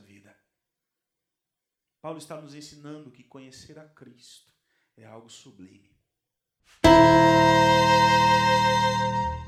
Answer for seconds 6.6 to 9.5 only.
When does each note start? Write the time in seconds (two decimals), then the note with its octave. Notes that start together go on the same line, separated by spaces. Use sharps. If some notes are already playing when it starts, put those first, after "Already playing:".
6.84 D#1 E4 C5 A#5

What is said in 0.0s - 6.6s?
vida. Paulo está nos ensinando que conhecer a Cristo é algo sublime.